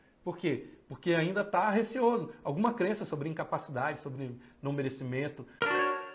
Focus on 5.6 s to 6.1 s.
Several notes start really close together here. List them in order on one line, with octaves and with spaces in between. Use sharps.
A#4 D4 F#4 C5 C#5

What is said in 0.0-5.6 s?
Por quê? Porque ainda está receoso. Alguma crença sobre incapacidade, sobre não merecimento,